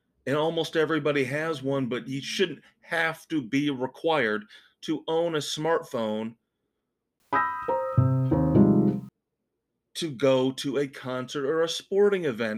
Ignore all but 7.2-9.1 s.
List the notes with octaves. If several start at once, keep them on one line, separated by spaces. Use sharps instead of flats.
B5 D#6 E6 G6 A#6
C5 A#5
C3
D#2 C4
C3 D#3 F3 G3 G#3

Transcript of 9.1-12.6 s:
to go to a concert or a sporting event.